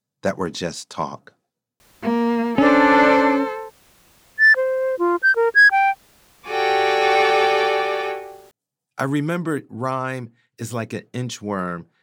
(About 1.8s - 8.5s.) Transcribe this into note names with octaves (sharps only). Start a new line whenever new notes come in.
A#3
C#4 D4 A4 C5
A6
C5
F4
G6
A#4
G#6
G5
F#4 G4 A4 D5 G5 G#5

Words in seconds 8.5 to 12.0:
I remember rhyme is like an inchworm